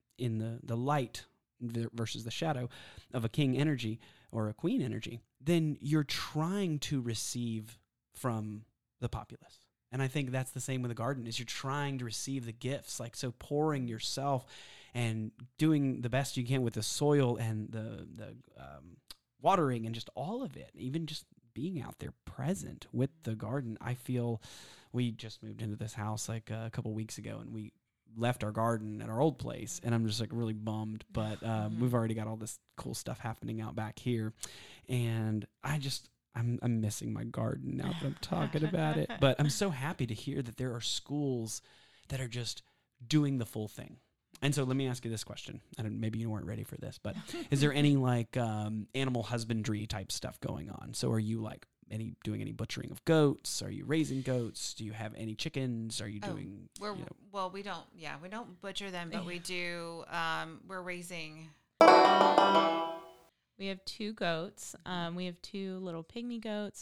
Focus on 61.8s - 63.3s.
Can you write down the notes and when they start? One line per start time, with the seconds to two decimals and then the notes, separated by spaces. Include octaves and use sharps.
61.81 E4
61.88 D4 F#4
62.05 G3
62.21 D4
62.38 G3
62.55 E3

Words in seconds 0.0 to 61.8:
in the the light versus the shadow of a king energy or a queen energy, then you're trying to receive from the populace. And I think that's the same with the garden is you're trying to receive the gifts, like so pouring yourself and doing the best you can with the soil and the the um, watering and just all of it, even just being out there present with the garden. I feel we just moved into this house like a couple weeks ago, and we left our garden at our old place, and I'm just like really bummed. But um, we've already got all this cool stuff happening out back here, and I just. I'm I'm missing my garden now that I'm talking about it. But I'm so happy to hear that there are schools that are just doing the full thing. And so let me ask you this question. I don't maybe you weren't ready for this, but is there any like um, animal husbandry type stuff going on? So are you like any doing any butchering of goats? Are you raising goats? Do you have any chickens? Are you Oh, doing We're you know, well, we don't. Yeah, we don't butcher them, but we do. Um, we're raising.